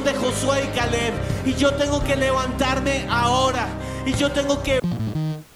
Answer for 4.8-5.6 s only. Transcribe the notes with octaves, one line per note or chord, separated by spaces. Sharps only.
F3
A#2
A2
G2
D#3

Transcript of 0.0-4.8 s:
de Josué y Caleb. Y yo tengo que levantarme ahora. Y yo tengo que